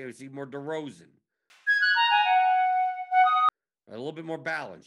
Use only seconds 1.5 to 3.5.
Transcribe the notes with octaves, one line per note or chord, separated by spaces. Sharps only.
G#6
F#6
A#5
G#5
F#5
F#5
D#6